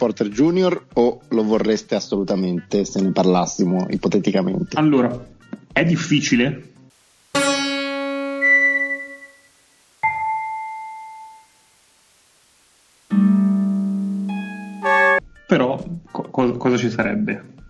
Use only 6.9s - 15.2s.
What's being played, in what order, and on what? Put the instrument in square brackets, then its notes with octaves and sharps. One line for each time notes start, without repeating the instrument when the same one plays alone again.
[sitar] C#4
[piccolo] B6
[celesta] A5 C7
[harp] G3 A3 D#4
G#5
[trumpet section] G4 C#5 A5